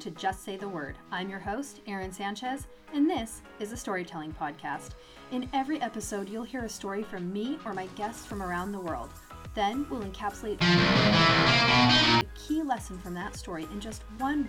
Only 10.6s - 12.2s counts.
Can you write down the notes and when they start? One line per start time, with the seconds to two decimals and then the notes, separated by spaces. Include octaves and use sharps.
10.61 F3
10.78 C2
10.96 G#2
11.14 E3
11.29 C2
11.47 A#3
11.68 B2
11.90 D#4
12.02 A#2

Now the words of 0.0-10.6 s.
to Just Say the Word. I'm your host, Erin Sanchez, and this is a storytelling podcast. In every episode, you'll hear a story from me or my guests from around the world. Then we'll encapsulate